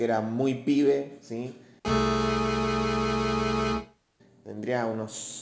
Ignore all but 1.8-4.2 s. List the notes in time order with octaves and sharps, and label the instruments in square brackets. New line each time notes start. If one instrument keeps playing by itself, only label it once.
[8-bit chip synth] C2 A3 G#4